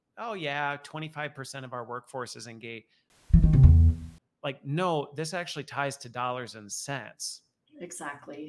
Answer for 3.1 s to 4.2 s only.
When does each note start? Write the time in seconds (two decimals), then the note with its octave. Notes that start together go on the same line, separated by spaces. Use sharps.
3.34 E3
3.43 D#3
3.53 C3
3.63 E2